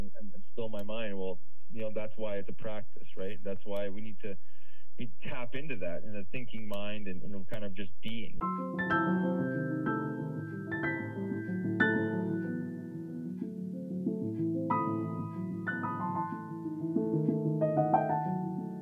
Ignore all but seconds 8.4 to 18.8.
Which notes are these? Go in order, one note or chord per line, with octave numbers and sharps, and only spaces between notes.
F#3 C6 E6
C4
F#3
A6
E4 E6 G6
F#3
C4
C3
D#3
D#4
A3 E6 G6
C3
D#3
A2
G3
E4 A6
C4 G6 B6
A2
G3
A2
F#3
A2
A3 F#6 A6
A2
F#3
E3
B3
E3
E4
E3
B3
F#3
A3
F#3
C4
F#3
A3
A2
E3
C4
A3 B5 D#6
A2
E3
A2
F#3
A2
B3 F#6 A6
A2 B5 D#6
F#3 A5 C6
E3 A5 C6
A3
E3
D#4
E3
A3
D#3
A3
D#3
D#4 D#5
D#3 D#5 F#5
A3 E5 G5
D#3 F#5 A5
F#3
E4
A3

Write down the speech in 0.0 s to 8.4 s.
and, and, and still my mind. Well, you know, that's why it's a practice, right? That's why we need to we tap into that in a thinking mind and, and kind of just being.